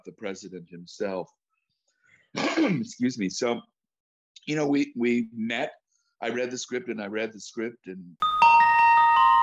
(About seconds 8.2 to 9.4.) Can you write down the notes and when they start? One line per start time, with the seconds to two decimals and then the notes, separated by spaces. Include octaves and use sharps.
8.22 D#6
8.42 A#5
8.60 A#6
8.79 A#5
8.97 D#6
9.16 C6